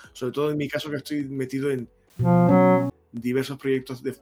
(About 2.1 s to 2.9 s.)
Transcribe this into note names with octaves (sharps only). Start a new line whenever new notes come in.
B2 F3
F#3 C#4